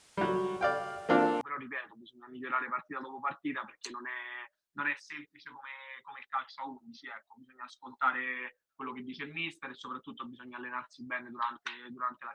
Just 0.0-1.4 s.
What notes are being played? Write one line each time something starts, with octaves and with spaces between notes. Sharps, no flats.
F#3 G3
D5 F5 G5
A#3 C4 D4 F4 A4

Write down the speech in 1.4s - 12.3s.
però ripeto, bisogna migliorare partita dopo partita perché non è, non è semplice come, come, il calcio a 11, ecco. bisogna ascoltare quello che dice il mister e soprattutto bisogna allenarsi bene durante, durante la